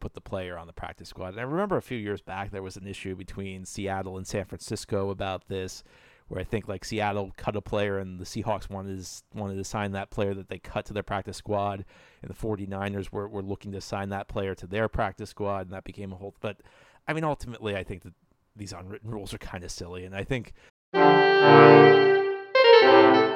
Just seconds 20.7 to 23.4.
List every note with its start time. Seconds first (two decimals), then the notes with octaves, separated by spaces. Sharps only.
20.95 D3 F3 G4
21.41 A#2 D3
22.55 C5
22.64 A#4
22.73 A4
22.82 A2 C3 G4
23.14 A4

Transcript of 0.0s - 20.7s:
put the player on the practice squad. And I remember a few years back there was an issue between Seattle and San Francisco about this where I think like Seattle cut a player and the Seahawks wanted to, wanted to sign that player that they cut to their practice squad and the 49ers were, were looking to sign that player to their practice squad and that became a whole but I mean ultimately I think that these unwritten rules are kind of silly and I think